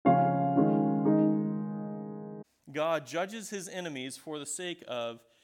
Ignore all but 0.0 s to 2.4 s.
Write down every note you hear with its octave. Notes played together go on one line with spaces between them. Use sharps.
C#3 F3 C#4 F4 F5
D#3 G#3 C#4 F4
D#3 G#3 D#4